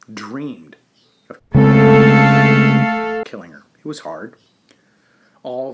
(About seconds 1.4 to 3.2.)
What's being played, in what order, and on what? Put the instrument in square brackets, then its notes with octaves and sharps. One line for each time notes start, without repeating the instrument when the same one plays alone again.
[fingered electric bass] C#3 G#3 C4 [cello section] A3 A4 F5